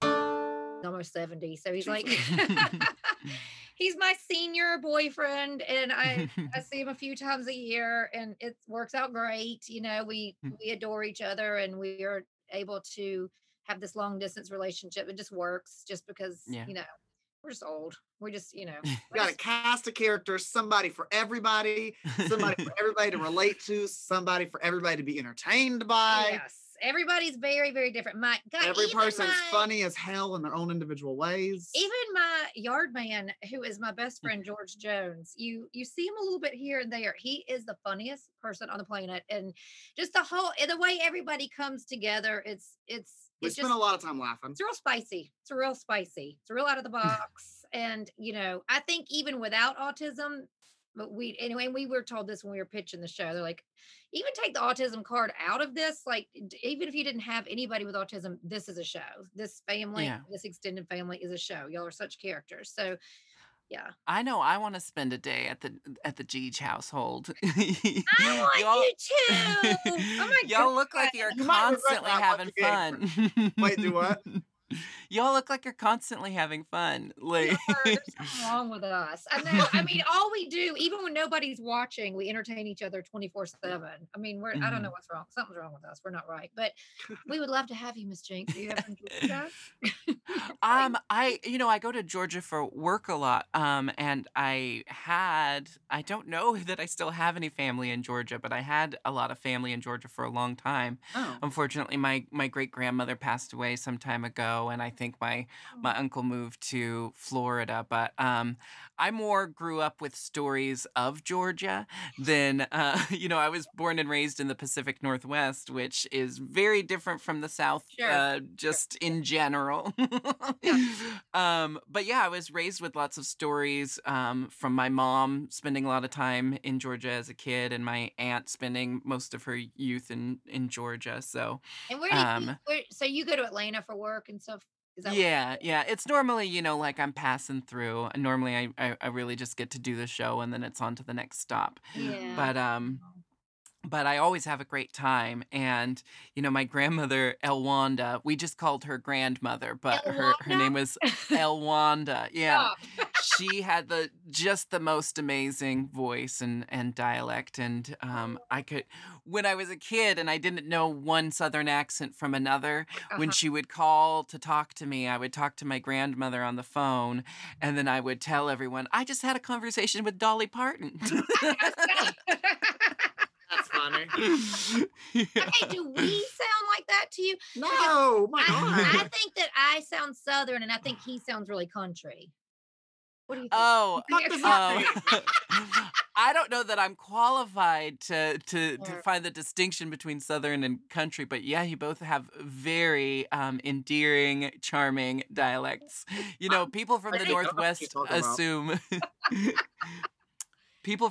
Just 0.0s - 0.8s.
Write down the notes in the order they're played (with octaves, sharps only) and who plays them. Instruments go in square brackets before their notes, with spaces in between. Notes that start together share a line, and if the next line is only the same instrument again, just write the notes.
[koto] A3 D4